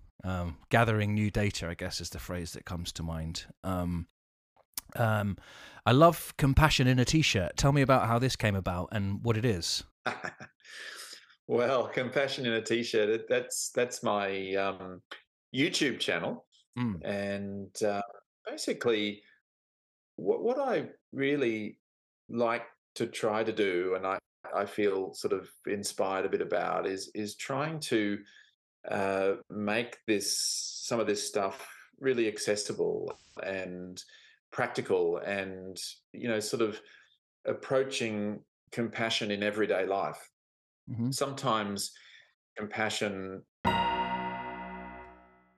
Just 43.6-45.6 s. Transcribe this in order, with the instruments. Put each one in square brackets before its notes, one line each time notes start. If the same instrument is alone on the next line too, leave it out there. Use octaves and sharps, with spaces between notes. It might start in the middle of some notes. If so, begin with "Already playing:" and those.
[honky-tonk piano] B1 A#5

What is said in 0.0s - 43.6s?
Um, gathering new data, I guess, is the phrase that comes to mind. Um, Um, I love compassion in a t-shirt. Tell me about how this came about and what it is. well, compassion in a t-shirt. That's that's my um, YouTube channel, mm. and uh, basically, what what I really like to try to do, and I I feel sort of inspired a bit about is is trying to uh, make this some of this stuff really accessible and practical and you know sort of approaching compassion in everyday life mm-hmm. sometimes compassion